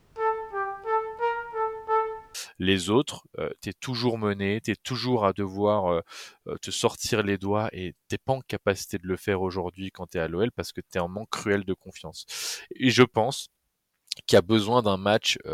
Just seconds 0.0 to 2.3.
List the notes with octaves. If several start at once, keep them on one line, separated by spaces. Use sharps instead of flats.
A4
G4
A4
A#4
A4
A4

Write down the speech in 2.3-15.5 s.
Les autres, euh, tu es toujours mené, tu es toujours à devoir euh, euh, te sortir les doigts et t'es pas en capacité de le faire aujourd'hui quand tu es à l'OL parce que tu es en manque cruel de confiance. Et je pense qui a besoin d'un match